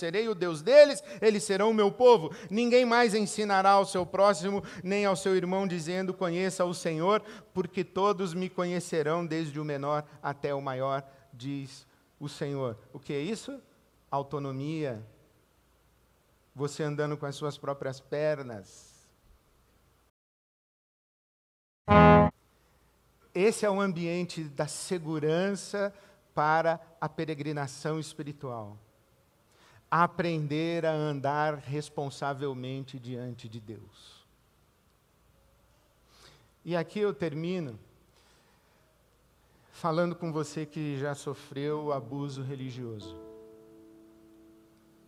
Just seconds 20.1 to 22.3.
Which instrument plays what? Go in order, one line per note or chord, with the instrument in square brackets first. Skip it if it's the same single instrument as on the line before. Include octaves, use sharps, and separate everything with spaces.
[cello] E2 G#2 [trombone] G#3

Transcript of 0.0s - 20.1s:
Serei o Deus deles, eles serão o meu povo. Ninguém mais ensinará ao seu próximo, nem ao seu irmão, dizendo: Conheça o Senhor, porque todos me conhecerão, desde o menor até o maior, diz o Senhor. O que é isso? Autonomia você andando com as suas próprias pernas.